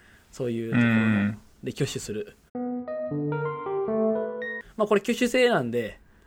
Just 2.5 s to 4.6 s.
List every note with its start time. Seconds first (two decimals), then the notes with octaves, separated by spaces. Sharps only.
2.55 B3
2.88 D#5
3.11 D3
3.32 A#4
3.45 C6
3.66 G4
3.88 A3
4.15 B4
4.42 A#6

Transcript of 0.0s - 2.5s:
そういうところ。で挙手する。